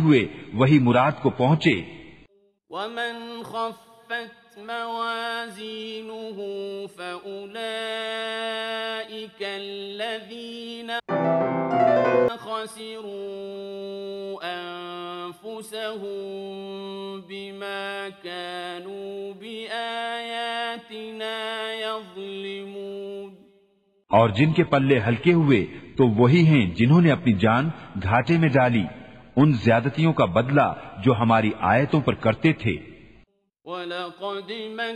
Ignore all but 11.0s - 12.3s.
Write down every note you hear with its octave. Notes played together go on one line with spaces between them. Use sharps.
C3 E3 D5
E5
C3 E3 C5
B2 F5
E5
D5
C5
B2 B4